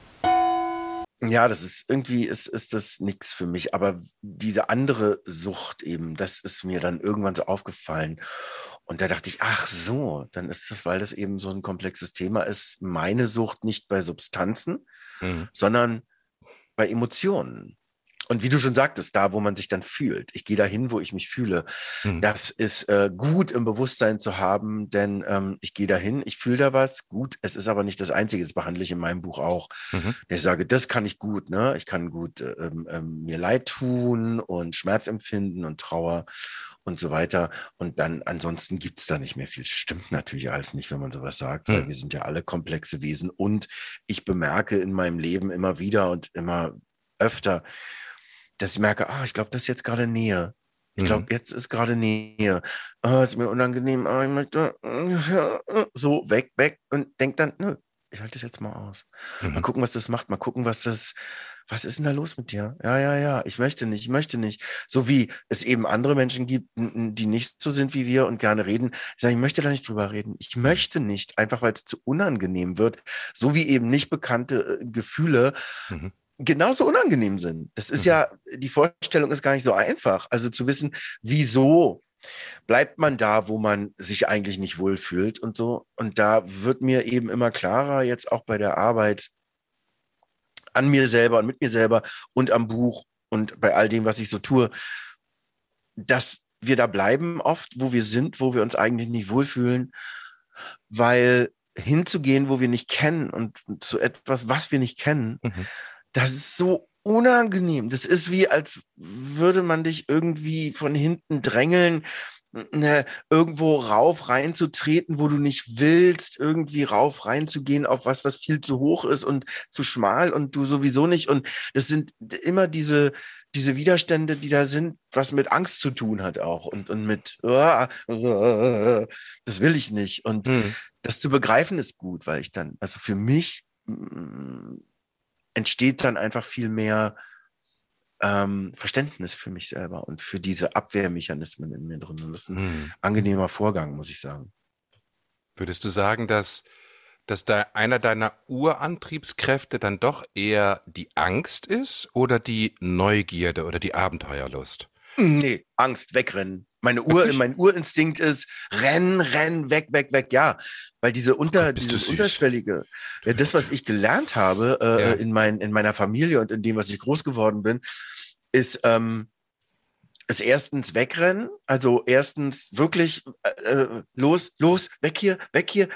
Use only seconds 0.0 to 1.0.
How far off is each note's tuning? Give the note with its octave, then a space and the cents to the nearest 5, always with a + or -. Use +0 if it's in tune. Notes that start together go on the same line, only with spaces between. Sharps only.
E4 +40 F#5 -10